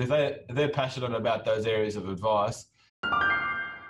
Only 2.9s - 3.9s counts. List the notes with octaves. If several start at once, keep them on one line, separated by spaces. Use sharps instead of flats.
F6
D6
G6
C7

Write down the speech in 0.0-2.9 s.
if they if they're passionate about those areas of advice,